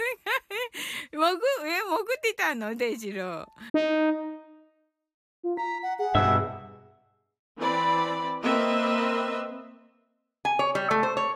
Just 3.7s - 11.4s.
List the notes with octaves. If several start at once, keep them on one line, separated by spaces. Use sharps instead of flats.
D#4
F4
A#5 B6
F#5
G#4 F#5
G2 B2 E5 E6
E3 C4 D5 B5
A#3 C4 B4 D#5 E5
G#5
C#5
G3
A3
C5
C#5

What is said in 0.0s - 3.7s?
潜、え、潜ってたの？デイジロー。